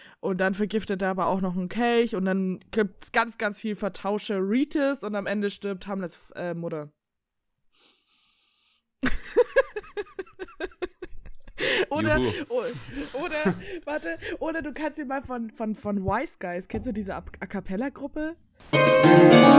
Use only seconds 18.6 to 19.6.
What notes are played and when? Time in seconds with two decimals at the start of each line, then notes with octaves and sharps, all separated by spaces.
18.73 C5 D#5 C6 C#6
18.87 C5
19.03 D#3 F3 C5
19.16 D#3
19.30 A#3 D5 F#5 G#5
19.43 C#4 D#4